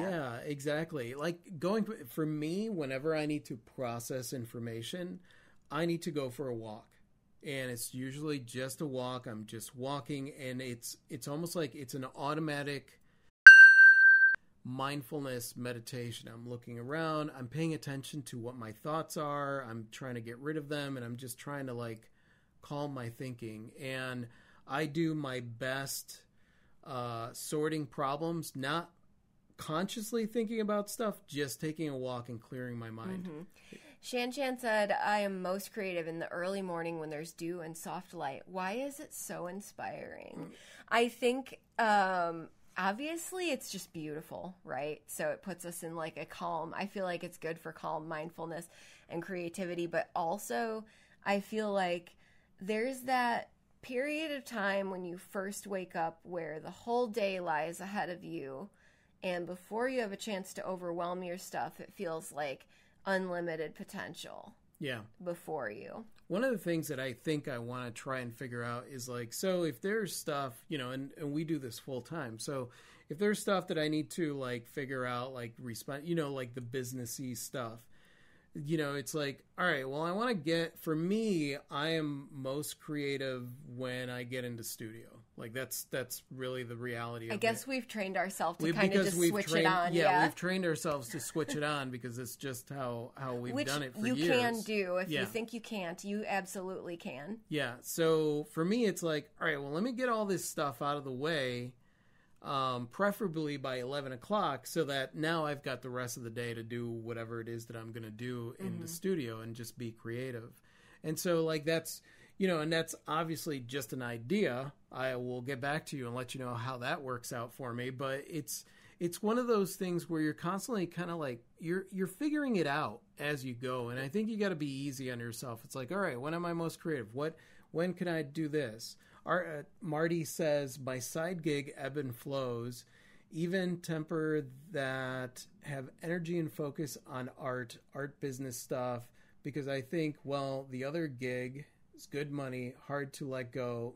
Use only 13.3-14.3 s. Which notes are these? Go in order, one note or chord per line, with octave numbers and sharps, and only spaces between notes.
G6